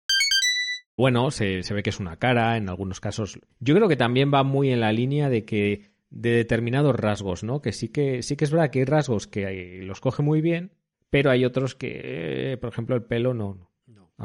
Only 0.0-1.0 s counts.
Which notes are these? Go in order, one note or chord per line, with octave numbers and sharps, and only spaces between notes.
G6
C#7
G6
B6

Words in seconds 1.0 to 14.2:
bueno, se, se ve que es una cara, en algunos casos. Yo creo que también va muy en la línea de que de determinados rasgos, ¿no? Que sí que sí que es verdad que hay rasgos que los coge muy bien, pero hay otros que, eh, por ejemplo, el pelo no. A